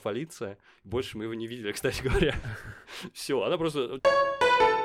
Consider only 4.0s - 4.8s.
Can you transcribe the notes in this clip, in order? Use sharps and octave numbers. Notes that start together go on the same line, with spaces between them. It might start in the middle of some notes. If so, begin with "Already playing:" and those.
C#5
B4
A4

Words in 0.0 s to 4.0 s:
полиция. Больше мы его не видели, кстати говоря. Все, она просто...